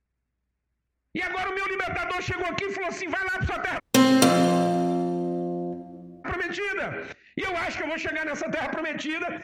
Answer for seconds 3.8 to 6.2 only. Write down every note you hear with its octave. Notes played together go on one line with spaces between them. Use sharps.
C4
F2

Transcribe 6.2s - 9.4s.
prometida. E eu acho que eu vou chegar nessa terra prometida.